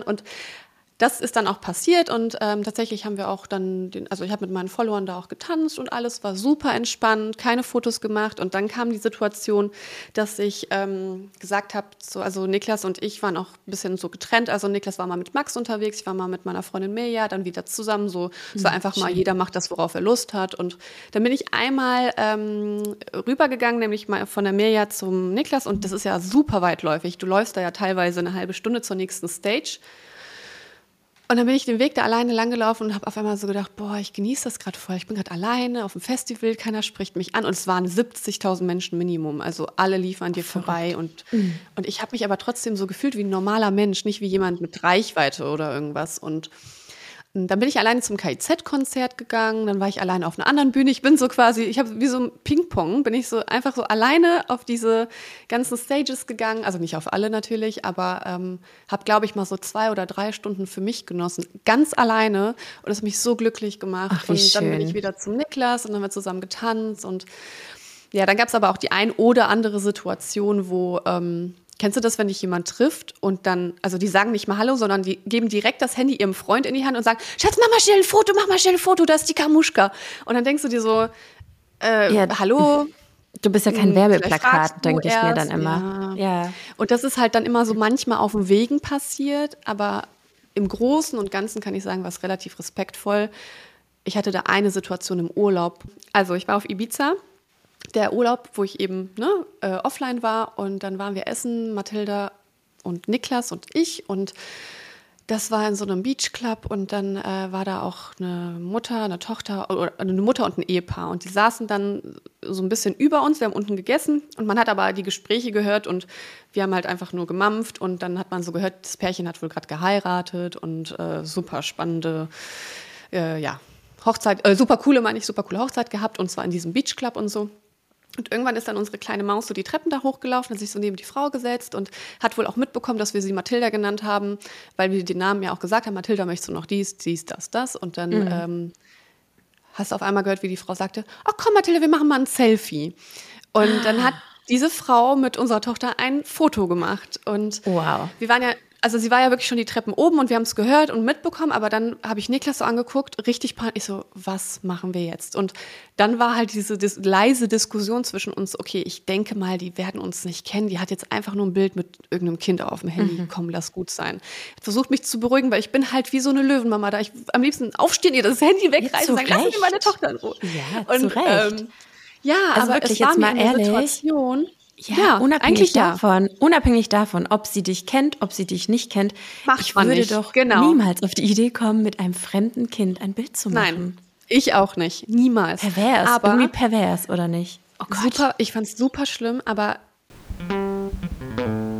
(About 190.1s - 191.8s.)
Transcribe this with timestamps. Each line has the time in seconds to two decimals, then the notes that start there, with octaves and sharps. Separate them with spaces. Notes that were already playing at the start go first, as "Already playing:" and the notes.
190.30 G3
190.40 F3
190.50 G3
190.93 G3
191.03 F3
191.11 E3
191.21 C3
191.30 A2
191.38 B2
191.46 A2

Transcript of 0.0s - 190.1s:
Und das ist dann auch passiert und ähm, tatsächlich haben wir auch dann, den, also ich habe mit meinen Followern da auch getanzt und alles war super entspannt, keine Fotos gemacht und dann kam die Situation, dass ich ähm, gesagt habe, so, also Niklas und ich waren auch ein bisschen so getrennt, also Niklas war mal mit Max unterwegs, ich war mal mit meiner Freundin Mirja, dann wieder zusammen, so, es war mhm, einfach mal, jeder macht das, worauf er Lust hat. Und dann bin ich einmal ähm, rübergegangen, nämlich mal von der Mirja zum Niklas. Und das ist ja super weitläufig, du läufst da ja teilweise eine halbe Stunde zur nächsten Stage und dann bin ich den Weg da alleine langgelaufen und habe auf einmal so gedacht, boah, ich genieße das gerade voll. Ich bin gerade alleine auf dem Festival, keiner spricht mich an und es waren 70.000 Menschen Minimum. Also alle liefen an dir Verrückt. vorbei und, mhm. und ich habe mich aber trotzdem so gefühlt wie ein normaler Mensch, nicht wie jemand mit Reichweite oder irgendwas. Und dann bin ich alleine zum KIZ-Konzert gegangen, dann war ich alleine auf einer anderen Bühne. Ich bin so quasi, ich habe wie so ein Ping-Pong, bin ich so einfach so alleine auf diese ganzen Stages gegangen. Also nicht auf alle natürlich, aber ähm, habe, glaube ich, mal so zwei oder drei Stunden für mich genossen. Ganz alleine. Und das hat mich so glücklich gemacht. Ach, und dann bin ich wieder zum Niklas und dann haben wir zusammen getanzt. Und ja, dann gab es aber auch die ein oder andere Situation, wo. Ähm, Kennst du das, wenn dich jemand trifft und dann, also die sagen nicht mal Hallo, sondern die geben direkt das Handy ihrem Freund in die Hand und sagen, Schatz, mach mal schnell ein Foto, mach mal schnell ein Foto, da ist die Kamuschka. Und dann denkst du dir so, äh, ja. hallo, Du bist ja kein hm, Werbeplakat, denke ich mir dann immer. Ja. ja. Und das ist halt dann immer so manchmal auf dem Wegen passiert, aber im Großen und Ganzen kann ich sagen, war es relativ respektvoll. Ich hatte da eine Situation im Urlaub. Also ich war auf Ibiza der Urlaub, wo ich eben ne, äh, offline war und dann waren wir essen, Mathilda und Niklas und ich und das war in so einem Beachclub und dann äh, war da auch eine Mutter, eine Tochter oder eine Mutter und ein Ehepaar und die saßen dann so ein bisschen über uns. Wir haben unten gegessen und man hat aber die Gespräche gehört und wir haben halt einfach nur gemampft und dann hat man so gehört, das Pärchen hat wohl gerade geheiratet und äh, super spannende, äh, ja Hochzeit, äh, super coole meine ich, super coole Hochzeit gehabt und zwar in diesem Beachclub und so. Und irgendwann ist dann unsere kleine Maus so die Treppen da hochgelaufen, hat sich so neben die Frau gesetzt und hat wohl auch mitbekommen, dass wir sie Mathilda genannt haben, weil wir den Namen ja auch gesagt haben, Mathilda möchtest du noch dies, dies, das, das. Und dann Mhm. ähm, hast du auf einmal gehört, wie die Frau sagte, ach komm Mathilda, wir machen mal ein Selfie. Und dann hat diese Frau mit unserer Tochter ein Foto gemacht. Und Wow. wir waren ja, also sie war ja wirklich schon die Treppen oben und wir haben es gehört und mitbekommen, aber dann habe ich Niklas so angeguckt, richtig panisch, ich so, was machen wir jetzt? Und dann war halt diese dis leise Diskussion zwischen uns, okay, ich denke mal, die werden uns nicht kennen, die hat jetzt einfach nur ein Bild mit irgendeinem Kind auf dem Handy, komm, lass gut sein. Versucht mich zu beruhigen, weil ich bin halt wie so eine Löwenmama da. Ich am liebsten aufstehen, ihr das Handy wegreißen und sagen, Sie Recht. meine Tochter in Ruhe. Ja, und, zu Recht. Ähm, ja, Also aber wirklich es war jetzt mal mir in der ehrlich. Situation, Ja, unabhängig eigentlich ja. davon, unabhängig davon, ob sie dich kennt, ob sie dich nicht kennt, Macht ich würde nicht, doch genau. niemals auf die Idee kommen, mit einem fremden Kind ein Bild zu machen. Nein, ich auch nicht, niemals. Pervers, aber irgendwie pervers, oder nicht? Oh Gott. super, ich fand es super schlimm, aber